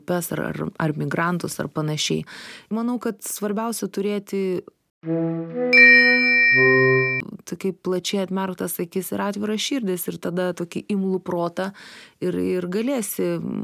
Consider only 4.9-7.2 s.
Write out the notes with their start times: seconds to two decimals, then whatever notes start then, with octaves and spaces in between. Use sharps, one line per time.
5.06 E3
5.52 B3
5.73 A#6 D7
6.54 C3